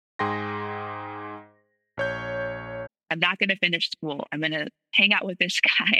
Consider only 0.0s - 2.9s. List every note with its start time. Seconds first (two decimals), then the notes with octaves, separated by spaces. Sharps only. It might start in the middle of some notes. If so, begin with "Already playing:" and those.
0.19 G#2 G#4 G5 C6 A#6
1.97 A#1 C#5 G6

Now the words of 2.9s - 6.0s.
I'm not going to finish school. I'm going to hang out with this guy.